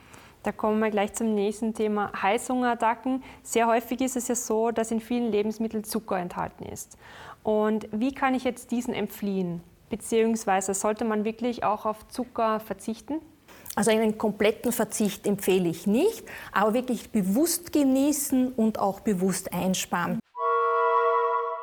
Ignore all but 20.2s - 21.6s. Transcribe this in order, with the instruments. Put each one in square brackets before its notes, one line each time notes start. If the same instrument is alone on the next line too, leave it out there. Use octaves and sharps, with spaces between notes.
[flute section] A#4 E5 B5 C#6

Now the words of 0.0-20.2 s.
Da kommen wir gleich zum nächsten Thema Heißhungerattacken. Sehr häufig ist es ja so, dass in vielen Lebensmitteln Zucker enthalten ist. Und wie kann ich jetzt diesen entfliehen? Beziehungsweise sollte man wirklich auch auf Zucker verzichten? Also einen kompletten Verzicht empfehle ich nicht, aber wirklich bewusst genießen und auch bewusst einsparen.